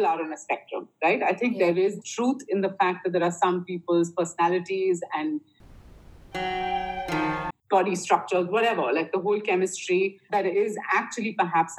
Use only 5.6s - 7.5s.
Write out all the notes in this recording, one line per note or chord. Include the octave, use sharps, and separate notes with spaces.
F#3 G5
D#3 F3 A5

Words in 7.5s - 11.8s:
body structures, whatever, like the whole chemistry that is actually perhaps